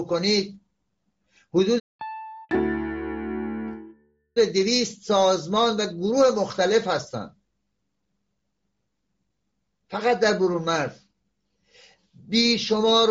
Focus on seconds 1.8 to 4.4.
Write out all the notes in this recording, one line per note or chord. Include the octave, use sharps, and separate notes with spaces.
A5
D2 E4 F#4 A6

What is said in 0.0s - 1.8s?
بکنید حدود